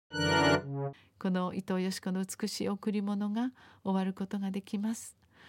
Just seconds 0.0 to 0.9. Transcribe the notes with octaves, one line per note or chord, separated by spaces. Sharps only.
F#2 D3 E3 D4 A#4 F#6
C#3